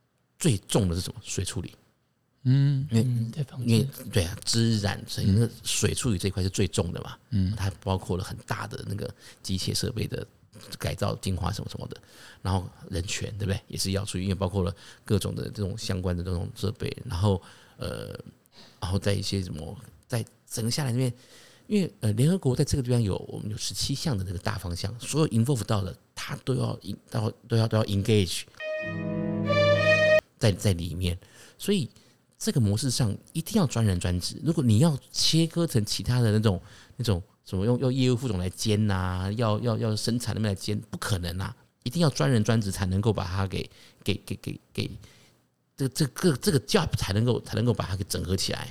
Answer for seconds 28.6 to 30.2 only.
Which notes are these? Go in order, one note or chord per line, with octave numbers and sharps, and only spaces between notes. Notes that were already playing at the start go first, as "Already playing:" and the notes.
Already playing: D#5
G#1 G#2 E3
D5
D#5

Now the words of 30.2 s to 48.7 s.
在在里面，所以。这个模式上一定要专人专职。如果你要切割成其他的那种那种什么用用业务副总来兼呐、要要要生产那边来兼，不可能啊！一定要专人专职才能够把它给给给给给 这这个这个 job 才能够才能够把它给整合起来。